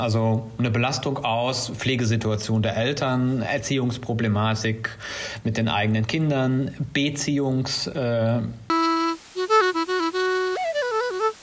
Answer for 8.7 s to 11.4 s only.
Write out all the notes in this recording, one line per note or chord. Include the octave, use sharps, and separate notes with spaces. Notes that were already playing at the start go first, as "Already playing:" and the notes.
Already playing: E4
F#4
A4
F#4
E4
F#4
E4
F#4
F#5
E5
D5
B4
A4
B4
F#4
A4